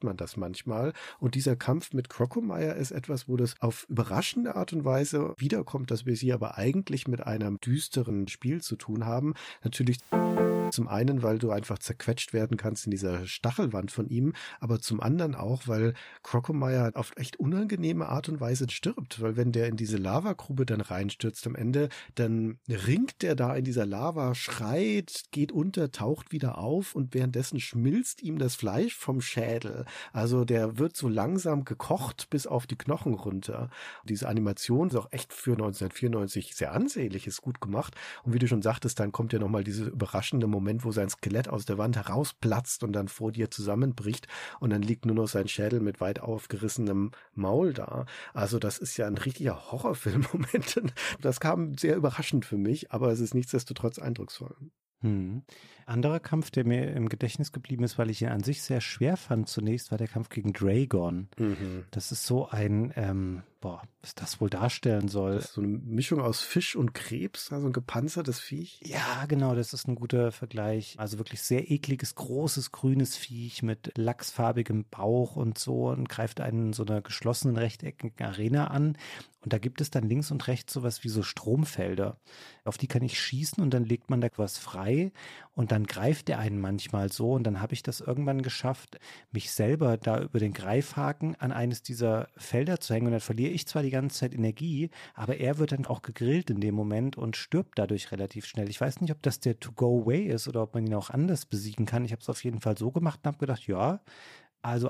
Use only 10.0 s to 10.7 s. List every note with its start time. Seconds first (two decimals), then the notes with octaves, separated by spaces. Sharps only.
10.12 F3 A3 A4
10.37 F3 A3 A4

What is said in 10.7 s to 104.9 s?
zum einen, weil du einfach zerquetscht werden kannst in dieser Stachelwand von ihm, aber zum anderen auch, weil Crocomire auf echt unangenehme Art und Weise stirbt, weil wenn der in diese Lavagrube dann reinstürzt am Ende, dann ringt der da in dieser Lava, schreit, geht unter, taucht wieder auf und währenddessen schmilzt ihm das Fleisch vom Schädel. Also der wird so langsam gekocht bis auf die Knochen runter. Diese Animation ist auch echt für 1994 sehr ansehnlich, ist gut gemacht. Und wie du schon sagtest, dann kommt ja nochmal dieser überraschende Moment, wo sein Skelett aus der Wand herausplatzt und dann vor dir zusammenbricht und dann liegt nur noch sein Schädel mit weit aufgerissenem Maul da. Also das ist ja ein richtiger Horrorfilm-Moment. Das kam sehr überraschend für mich, aber es ist nichtsdestotrotz eindrucksvoll. Hm. Anderer Kampf, der mir im Gedächtnis geblieben ist, weil ich ihn an sich sehr schwer fand zunächst, war der Kampf gegen Dragon. Mhm. Das ist so ein, ähm, boah, was das wohl darstellen soll. Das ist so eine Mischung aus Fisch und Krebs, also ein gepanzertes Viech. Ja, genau, das ist ein guter Vergleich. Also wirklich sehr ekliges, großes, grünes Viech mit lachsfarbigem Bauch und so und greift einen in so einer geschlossenen rechteckigen Arena an. Und da gibt es dann links und rechts sowas wie so Stromfelder. Auf die kann ich schießen und dann legt man da was frei und dann greift der einen manchmal so und dann habe ich das irgendwann geschafft, mich selber da über den Greifhaken an eines dieser Felder zu hängen und dann verliere ich zwar die ganze Zeit Energie, aber er wird dann auch gegrillt in dem Moment und stirbt dadurch relativ schnell. Ich weiß nicht, ob das der To-Go-Way ist oder ob man ihn auch anders besiegen kann. Ich habe es auf jeden Fall so gemacht und habe gedacht, ja, also